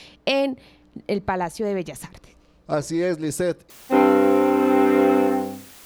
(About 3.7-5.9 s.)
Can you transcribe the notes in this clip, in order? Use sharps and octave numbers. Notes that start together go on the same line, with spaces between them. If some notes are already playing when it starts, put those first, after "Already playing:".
G2 C4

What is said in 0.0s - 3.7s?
en el Palacio de Bellas Artes. Así es, Lisette.